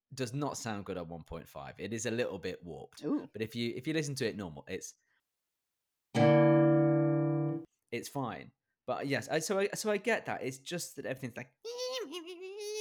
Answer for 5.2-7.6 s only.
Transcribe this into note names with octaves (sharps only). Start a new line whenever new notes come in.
D3 E3 A#3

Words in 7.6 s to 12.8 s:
it's fine. But yes, I, so I so I get that. It's just that everything's like